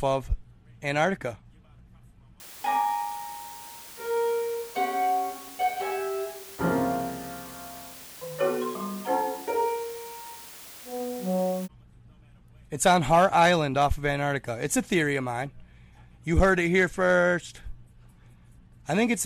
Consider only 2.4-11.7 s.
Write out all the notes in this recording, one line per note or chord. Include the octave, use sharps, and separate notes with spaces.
G#5 A#5 D6
A#4
C#4 G4 F#5 G5
F#5 G5
G4 E5 G5 G#5
C2 C#3 F3 A#3
D#3
B3 F4 F#4 A4 B4 C#5
C6
G3
C#4 F4 A4 C5 F#5 A#5
A#4
B3
F#3